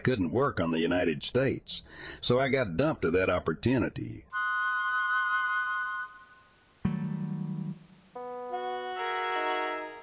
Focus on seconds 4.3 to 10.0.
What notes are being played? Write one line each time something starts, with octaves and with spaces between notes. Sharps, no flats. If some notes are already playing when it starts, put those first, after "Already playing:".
C6 D#6 F#6
D#3 F#3 G3 A3
B3
F#4
G#4 A#4 E5
D#4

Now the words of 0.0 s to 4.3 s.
couldn't work on the United States, so I got dumped of that opportunity.